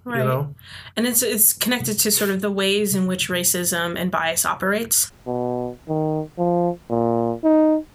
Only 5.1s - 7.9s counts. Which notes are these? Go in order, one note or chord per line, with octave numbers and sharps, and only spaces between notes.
B2
D#3
F3
A#2
D#4